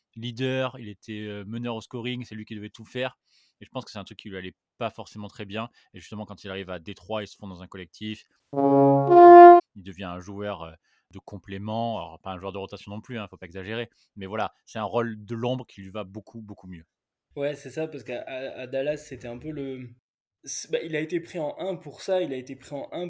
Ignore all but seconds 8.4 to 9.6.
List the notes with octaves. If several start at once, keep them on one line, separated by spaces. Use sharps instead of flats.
C#3
F4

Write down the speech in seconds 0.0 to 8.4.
leader, il était meneur au scoring, c'est lui qui devait tout faire. Et je pense que c'est un truc qui lui allait pas forcément très bien. Et justement, quand il arrive à Détroit, il se fond dans un collectif,